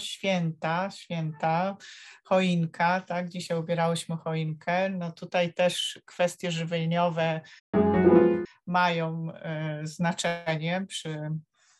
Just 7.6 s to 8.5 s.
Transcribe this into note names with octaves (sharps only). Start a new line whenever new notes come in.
F#2 G#3 G#4
F#3 F#4
F3 G#3 B3
F4